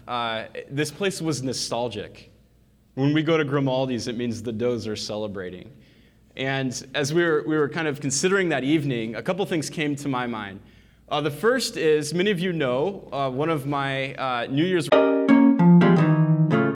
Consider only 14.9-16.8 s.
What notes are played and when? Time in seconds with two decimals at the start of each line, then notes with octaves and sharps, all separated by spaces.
14.92 C#4 G4 A#4 D5 D#5
15.29 A#3 C#4
15.59 F3
15.81 E3 F3 G3 G#3 B3 F4
15.96 D#3 E3 D#4
16.51 A2 C#3 A3 F4